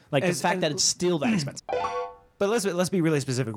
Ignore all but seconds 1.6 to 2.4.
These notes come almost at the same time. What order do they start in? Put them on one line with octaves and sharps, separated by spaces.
G5 B4 F5 A5 C#6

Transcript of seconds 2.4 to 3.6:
But let's let's be really specific.